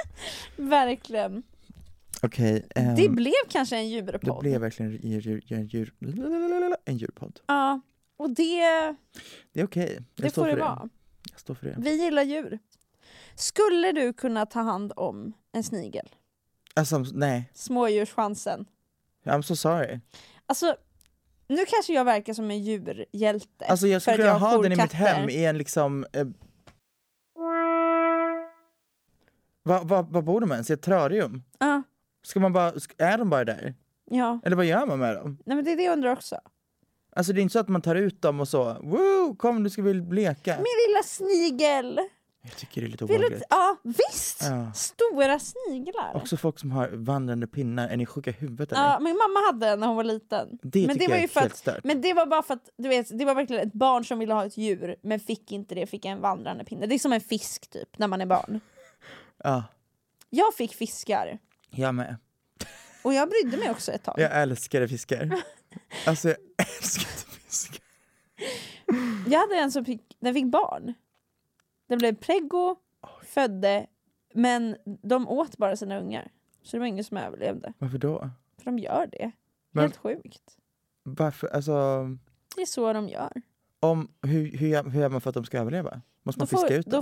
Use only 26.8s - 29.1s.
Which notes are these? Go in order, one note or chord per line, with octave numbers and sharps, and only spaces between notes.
E4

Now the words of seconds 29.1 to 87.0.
vad va, vad bor de ens? I ett terrarium? Ja, Ska man bara, är de bara där? ja. Eller vad gör man med dem? Nej men det är det jag undrar också. Alltså det är inte så att man tar ut dem och så, woo, kom du ska vi leka. Min lilla snigel! Jag tycker det är lite obehagligt. ja visst! Ja. Stora sniglar. Också folk som har vandrande pinnar, är ni sjuka i huvudet eller? Ja, min mamma hade en när hon var liten. Det men tycker var ju är för att, stört. Men det var bara för att du vet, det var verkligen ett barn som ville ha ett djur men fick inte det, fick en vandrande pinne. Det är som en fisk typ, när man är barn. Ja, Jag fick fiskar jag med. och jag brydde mig också ett tag. Jag älskar fiskar. Alltså jag älskar fiskar. Jag hade en som fick, den fick barn. Den blev preggo, födde, men de åt bara sina ungar. Så det var ingen som överlevde. Varför då? För de gör det. Men- Helt sjukt. Varför, alltså, Det är så de gör. om, hur, hur, gör- hur gör man för att de ska överleva? Måste Då man fiska får, ut då dem?